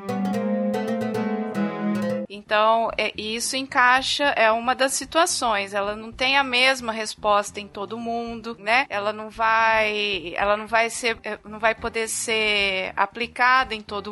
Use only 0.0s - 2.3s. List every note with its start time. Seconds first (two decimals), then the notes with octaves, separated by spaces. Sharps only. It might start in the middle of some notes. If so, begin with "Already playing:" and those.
Already playing: G3
0.09 B3 C#4
0.25 C#4
0.33 G#3 A#3 C4
0.74 A3 B3
0.88 A#3 C4
1.01 A3 B3
1.14 G#3 A3 B3
1.55 E3 F#3 G#3
1.95 F#3
2.02 F3
2.10 E3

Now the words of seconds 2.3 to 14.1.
Então, é, isso encaixa, é uma das situações. Ela não tem a mesma resposta em todo mundo, né? Ela não vai, ela não vai ser, é, não vai poder ser aplicada em todo